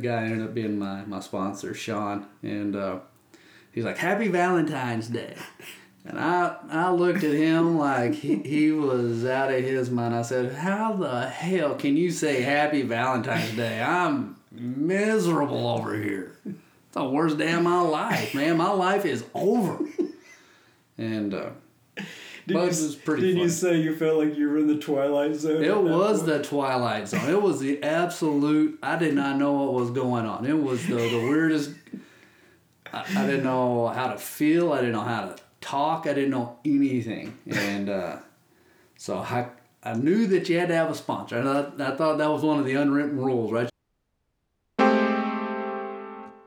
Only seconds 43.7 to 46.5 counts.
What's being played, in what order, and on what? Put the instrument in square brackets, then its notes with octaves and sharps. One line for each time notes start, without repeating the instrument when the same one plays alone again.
[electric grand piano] G#3 A3 C4 G4 C5 G5